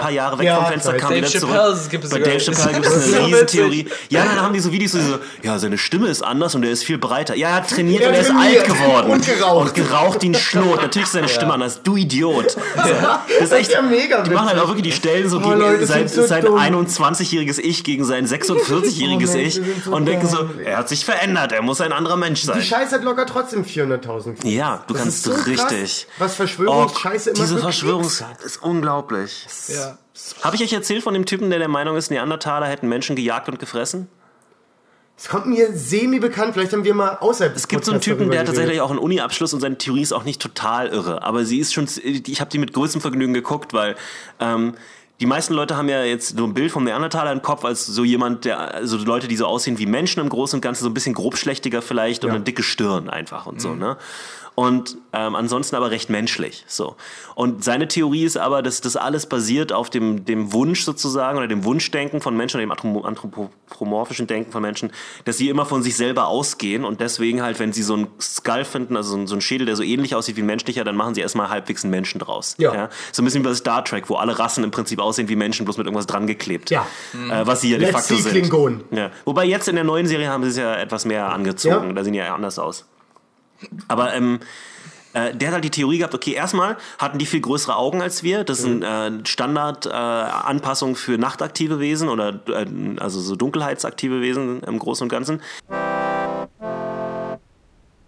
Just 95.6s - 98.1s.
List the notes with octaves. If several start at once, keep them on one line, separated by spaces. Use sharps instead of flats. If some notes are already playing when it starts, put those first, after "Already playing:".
E3 G3 C4 G4
C3 F3 A3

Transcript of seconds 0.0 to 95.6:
paar Jahre weg Ja, vom Fenster, kam wieder zurück. Bei Dave Chappelle gibt es eine Riesentheorie. Ja, dann haben die so Videos, so, so, ja, seine Stimme ist anders und er ist viel breiter. Ja, er hat trainiert Er und er ist alt geworden. und geraucht. Und geraucht ihn Schlot. Natürlich ist seine Stimme anders. Du Idiot. Das ist echt, ja mega die machen halt auch wirklich die Stellen so Oh, gegen Leute, sein, so sein dumm. 21-jähriges Ich gegen sein 46-jähriges Oh, Ich so und denken so, er hat sich verändert, er muss ein anderer Mensch sein. Die Scheiße hat locker trotzdem 400.000 Views. Ja, du Das kannst so richtig. Krass, was Verschwörungsscheiße Oh, immer Diese für Verschwörungs Klicks hat. ist unglaublich. Ja. Habe ich euch erzählt von dem Typen, der der Meinung ist, Neandertaler hätten Menschen gejagt und gefressen? Es kommt mir semi-bekannt, vielleicht haben wir mal außerhalb Es gibt so einen Typen, der hat tatsächlich auch einen Uni-Abschluss und seine Theorie ist auch nicht total irre. Aber sie ist schon, ich habe die mit größtem Vergnügen geguckt, weil ähm, die meisten Leute haben ja jetzt so ein Bild vom Neandertaler im Kopf als so jemand, der, also Leute, die so aussehen wie Menschen im Großen und Ganzen, so ein bisschen grobschlächtiger vielleicht und Ja. eine dicke Stirn einfach und so, ne? Und ähm, ansonsten aber recht menschlich. So. Und seine Theorie ist aber, dass das alles basiert auf dem, dem Wunsch sozusagen oder dem Wunschdenken von Menschen oder dem anthropo- anthropomorphischen Denken von Menschen, dass sie immer von sich selber ausgehen und deswegen halt, wenn sie so einen Skull finden, also so einen, so einen Schädel, der so ähnlich aussieht wie ein menschlicher, dann machen sie erstmal halbwegs einen Menschen draus. Ja. So ein bisschen wie bei Star Trek, wo alle Rassen im Prinzip aussehen wie Menschen, bloß mit irgendwas dran geklebt. Ja. Äh, was sie ja de Let's facto sind. Klingonen. Ja. Wobei jetzt in der neuen Serie haben sie es ja etwas mehr angezogen. Ja. Da sehen die ja anders aus. Aber ähm, äh, der hat halt die Theorie gehabt, okay, erstmal hatten die viel größere Augen als wir. Das sind äh, Standard-Anpassungen für nachtaktive Wesen oder äh, also so dunkelheitsaktive Wesen im Großen und Ganzen.